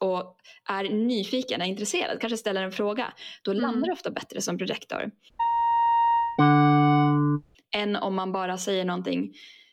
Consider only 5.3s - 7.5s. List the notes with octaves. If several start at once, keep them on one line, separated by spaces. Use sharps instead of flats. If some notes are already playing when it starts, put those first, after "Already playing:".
A#5
D3 F#5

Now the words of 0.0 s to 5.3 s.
och är nyfiken, är intresserad, kanske ställer en fråga. Då Mm. landar det ofta bättre som projektor.